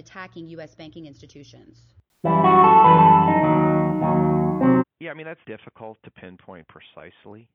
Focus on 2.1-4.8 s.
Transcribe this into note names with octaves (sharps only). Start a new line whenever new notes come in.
F#2 E3 G3 E4
F#4
A4
F#2 E3 G3 B4
A4
D#4
D#2 D#3 F#3
D#2 D#3 F#3
C3 F#3 C4